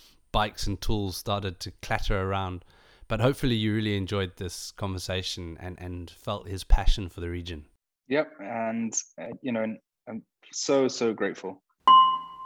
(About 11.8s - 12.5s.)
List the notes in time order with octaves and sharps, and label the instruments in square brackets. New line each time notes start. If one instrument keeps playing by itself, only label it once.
[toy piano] C6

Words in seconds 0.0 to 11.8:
bikes and tools started to clatter around. But hopefully, you really enjoyed this conversation and and felt his passion for the region. Yep, and uh, you know, I'm so so grateful